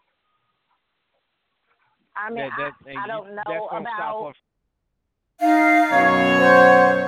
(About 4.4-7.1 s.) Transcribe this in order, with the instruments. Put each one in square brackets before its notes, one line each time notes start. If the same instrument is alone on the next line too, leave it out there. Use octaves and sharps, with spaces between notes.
[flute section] D#4 F5
[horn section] F#2 B2 C#5
[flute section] C5 F#5